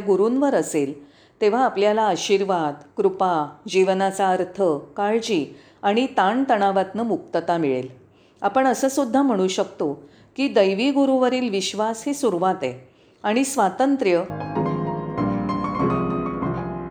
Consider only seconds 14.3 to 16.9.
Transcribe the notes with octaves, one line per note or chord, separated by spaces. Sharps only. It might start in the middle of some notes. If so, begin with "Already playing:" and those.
Already playing: G#1 G#2 D#3 F5 G#5
G#5
G#1 G2 F3 G#3 A#5
C6
A#5
A#1 A#2 G3 C6
C6
C#6
C6
C2 C3 F3 G#3 C#6
D#6
D#6
C#6
C2 C3 F3 C6
G#5